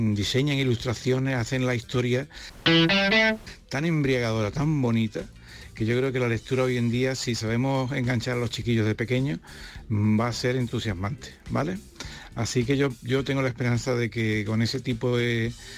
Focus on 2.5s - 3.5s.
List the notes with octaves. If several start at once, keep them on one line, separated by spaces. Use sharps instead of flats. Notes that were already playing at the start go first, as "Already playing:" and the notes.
E3
G3
A3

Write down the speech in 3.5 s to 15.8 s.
tan embriagadora, tan bonita, que yo creo que la lectura hoy en día, si sabemos enganchar a los chiquillos de pequeños, va a ser entusiasmante, ¿vale? Así que yo, yo tengo la esperanza de que con ese tipo de,